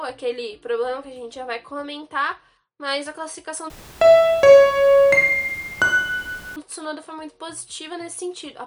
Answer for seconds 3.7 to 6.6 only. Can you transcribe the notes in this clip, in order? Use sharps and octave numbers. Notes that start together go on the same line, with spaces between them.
E5
C#5
C7
F#6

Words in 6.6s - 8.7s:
do Tsunoda foi muito positiva nesse sentido. A